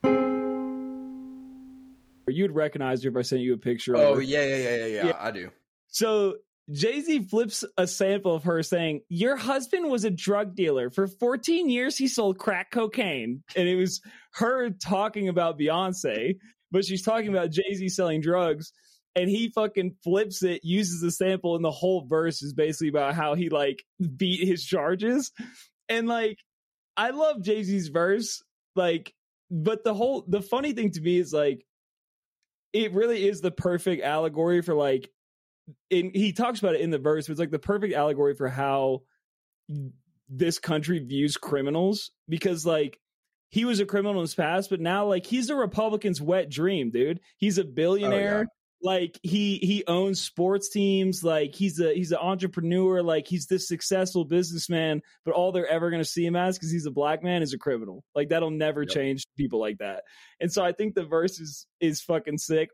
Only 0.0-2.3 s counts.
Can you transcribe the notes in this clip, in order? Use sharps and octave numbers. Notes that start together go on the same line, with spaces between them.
C4 G#4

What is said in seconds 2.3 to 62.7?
You'd recognize her if I sent you a picture of Oh yeah, yeah, yeah, yeah, Yeah. I do. So Jay Z flips a sample of her saying, Your husband was a drug dealer. For 14 years, he sold crack cocaine. And it was her talking about Beyonce, but she's talking about Jay Z selling drugs. And he fucking flips it, uses the sample, and the whole verse is basically about how he like beat his charges. And like, I love Jay Z's verse. Like, but the whole, the funny thing to me is like, it really is the perfect allegory for like and he talks about it in the verse, but it's like the perfect allegory for how this country views criminals because like he was a criminal in his past, but now like he's a Republican's wet dream, dude. He's a billionaire. Oh, Like he he owns sports teams. Like he's a he's an entrepreneur. Like he's this successful businessman. But all they're ever going to see him as because he's a black man is a criminal. Like that'll never Yep. change people like that. And so I think the verse is is fucking sick.